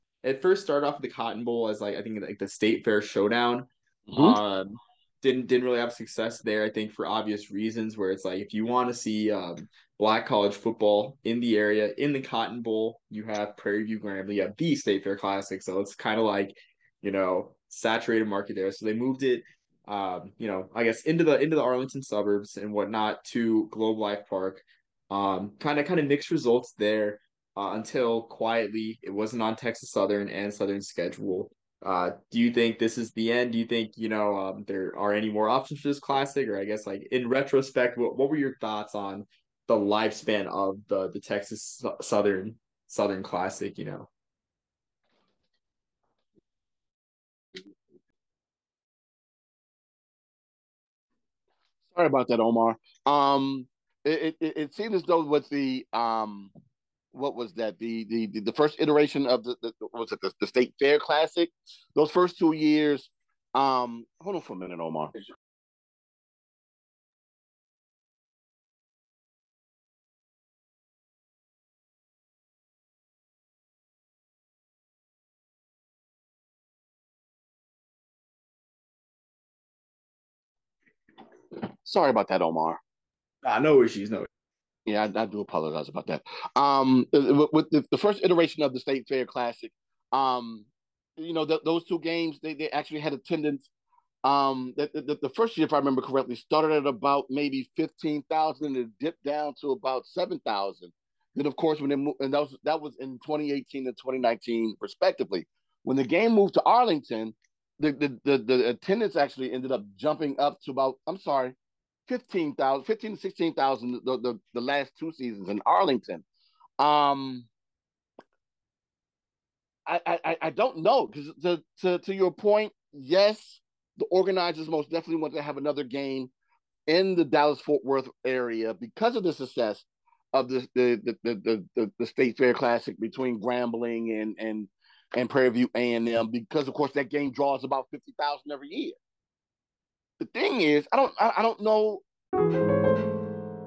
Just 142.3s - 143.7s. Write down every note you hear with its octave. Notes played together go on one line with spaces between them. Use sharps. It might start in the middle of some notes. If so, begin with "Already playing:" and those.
F#4
E3 G#4
C5
G#2
C#5
A3 C5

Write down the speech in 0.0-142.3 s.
it first started off with the Cotton Bowl as like I think like the State Fair showdown. Mm-hmm. Um, didn't didn't really have success there. I think for obvious reasons, where it's like if you want to see um, black college football in the area in the Cotton Bowl, you have Prairie View Grambling, you have the State Fair Classic. So it's kind of like you know saturated market there. So they moved it, um, you know, I guess into the into the Arlington suburbs and whatnot to Globe Life Park. Um, kind of kind of mixed results there uh, until quietly it wasn't on Texas Southern and Southern schedule. Uh, do you think this is the end? Do you think you know um, there are any more options for this classic, or I guess like in retrospect, what what were your thoughts on the lifespan of the the Texas Southern Southern Classic? You know. Sorry about that, Omar. Um, it, it, it seemed as though with the um what was that? The the the first iteration of the, the was it the, the state fair classic? Those first two years um hold on for a minute omar. Sorry about that omar. Uh, no issues no yeah, I, I, do apologize about that. Um, with the, the, first iteration of the State Fair Classic, um, you know, those two games they, they actually had attendance. Um, the, the, the, first year, if I remember correctly, started at about maybe fifteen thousand and it dipped down to about seven thousand. Then, of course, when it moved, and that was that was in 2018 and 2019, respectively. When the game moved to Arlington, the the, the, the attendance actually ended up jumping up to about I'm sorry, 15,000, 15 to 16,000 the, the, the last two seasons in Arlington. Um, I, I, I don't know because to, to, to your point, yes, the organizers most definitely want to have another game in the Dallas Fort Worth area because of the success of the the the the, the, the State Fair Classic between Grambling and and and Prairie View A and M because of course that game draws about fifty thousand every year the thing is, I don't I, I don't know,